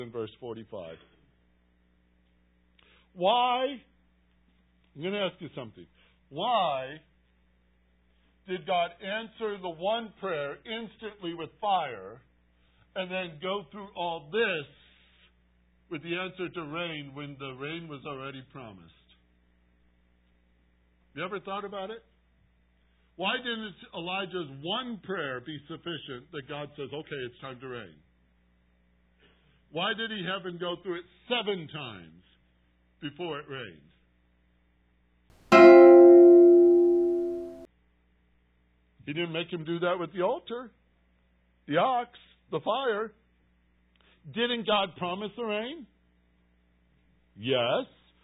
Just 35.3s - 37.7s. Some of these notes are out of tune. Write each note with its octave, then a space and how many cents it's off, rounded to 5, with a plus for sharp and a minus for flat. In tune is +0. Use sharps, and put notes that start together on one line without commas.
C4 +30 F4 +0 E5 +0